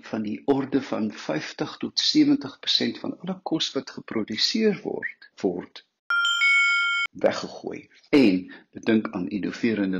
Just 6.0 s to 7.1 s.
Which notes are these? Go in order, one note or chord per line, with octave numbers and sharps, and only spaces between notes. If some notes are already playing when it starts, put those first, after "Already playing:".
F6
G7
C#7